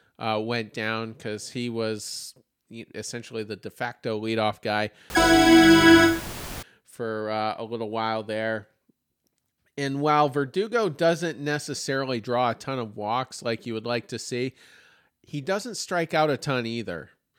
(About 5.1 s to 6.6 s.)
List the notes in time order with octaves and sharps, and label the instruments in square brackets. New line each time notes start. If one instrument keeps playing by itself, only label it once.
[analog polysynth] G1 E4 F#5 G#6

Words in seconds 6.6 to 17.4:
for uh, a little while there. And while Verdugo doesn't necessarily draw a ton of walks like you would like to see, he doesn't strike out a ton either.